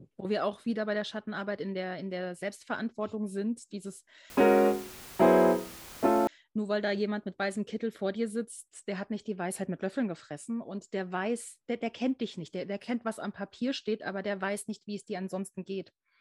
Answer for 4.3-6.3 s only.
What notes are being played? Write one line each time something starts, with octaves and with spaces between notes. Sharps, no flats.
G#3 C#4 F#4 A#4
F#3 B3 E4 G#4 C5
A3 C#4 F4 A4